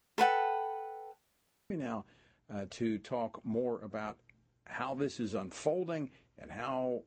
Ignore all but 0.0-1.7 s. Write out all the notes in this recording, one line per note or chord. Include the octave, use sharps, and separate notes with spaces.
A4 B4 F#5 G5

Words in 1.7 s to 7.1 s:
me now uh, to talk more about how this is unfolding and how